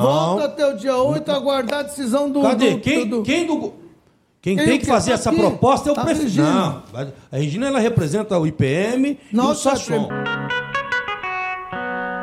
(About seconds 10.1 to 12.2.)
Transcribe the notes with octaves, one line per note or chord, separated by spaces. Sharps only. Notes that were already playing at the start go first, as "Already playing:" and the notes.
Already playing: C#3 G#3 B3
A#4
B4
C#5
B4
G#4
F#4
F#3 B3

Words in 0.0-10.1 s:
Volta até o dia 8 aguardar a decisão do. Cadê? do- quem, do- quem do. Quem, Quem tem que que fazer tá essa aqui? proposta é o A prefeito. Regina. Não, a Regina ela representa o IPM e o Sasson.